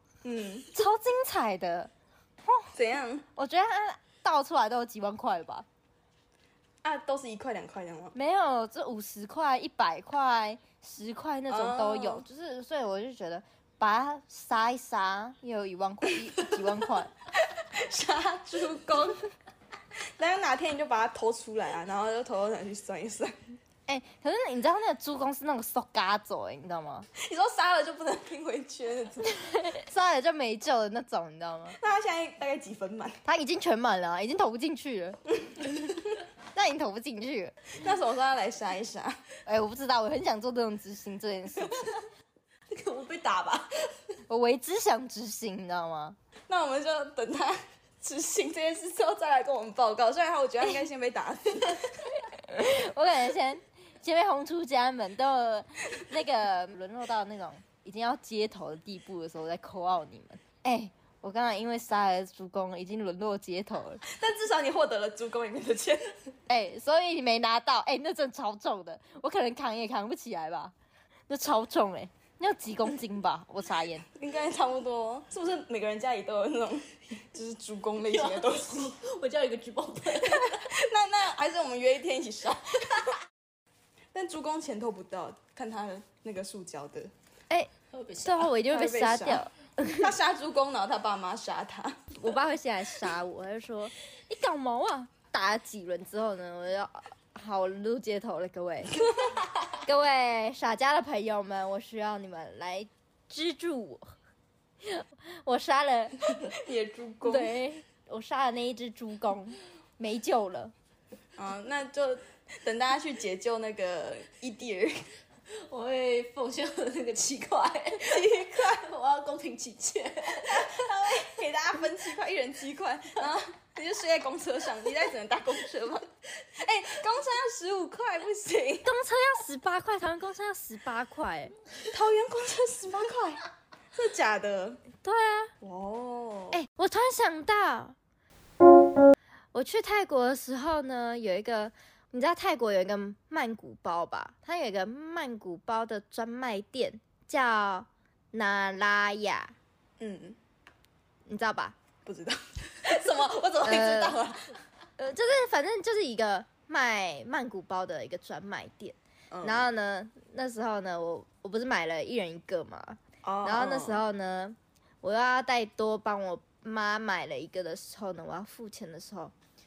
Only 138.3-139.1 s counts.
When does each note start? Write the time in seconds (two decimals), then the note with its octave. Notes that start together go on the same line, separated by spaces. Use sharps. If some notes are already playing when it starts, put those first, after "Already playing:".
138.60 C#4 F4
138.96 C#4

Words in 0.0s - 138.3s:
嗯，超精彩的，哦怎样我觉得他倒出来都有几万块吧？啊？都是一块两块的吗？没有，这五十块、一百块、十块那种都有哦就是所以我就觉得把它杀一杀，也有一万块，几万块。杀猪公，然后哪天你就把它偷出来啊，然后就偷偷拿去算一算。哎，可是你知道那个猪公是那种收嘎走哎，你知道吗？你说杀了就不能拼回去，杀了就没救的那种，你知道吗？那他现在大概几分满？他已经全满了，已经投不进去了。那已经投不进去了。那什么时候要来杀一杀？哎，我不知道，我很想做这种执行这件事情。我被打吧，我为之想执行，你知道吗？那我们就等他执行这件事之后再来跟我们报告。虽然他，我觉得应该先被打死。我感觉先先被轰出家门，到那个沦落到那种已经要街头的地步的时候，再扣奥你们。哎，我刚刚因为杀了猪公，已经沦落街头了。但至少你获得了猪公里面的钱。哎，所以你没拿到。哎，那真超重的，我可能扛也扛不起来吧？那超重哎。要几公斤吧？我傻眼，应该差不多，是不是每个人家里都有那种就是猪公类型的东西？我家有一个聚宝盆，那那还是我们约一天一起杀。但猪公钱偷不到，看他的那个塑胶的，哎，最后我一定会被杀掉。他杀猪公，然后他爸妈杀他，我爸会先来杀我，他就说你搞毛啊！打了几轮之后呢，我要。好，露街头了，各位，各位傻家的朋友们，我需要你们来资助我。我杀了野猪公，对我杀了那一只猪公，没救了。啊，那就等大家去解救那个伊蒂尔。我会奉献那个七块，七块， 我要公平起见，他会给大家分七块，一人七块，然后你就睡在公车上，你在只能搭公车吗？哎，公车要十五块不行，公车要十八块，桃园公车要十八块，桃园公车十八块，是假的？对啊，哦，哎，我突然想到，